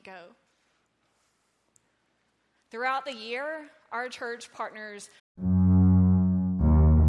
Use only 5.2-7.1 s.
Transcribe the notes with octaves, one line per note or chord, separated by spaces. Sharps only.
F#2
D#2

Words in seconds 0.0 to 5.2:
go. Throughout the year, our church partners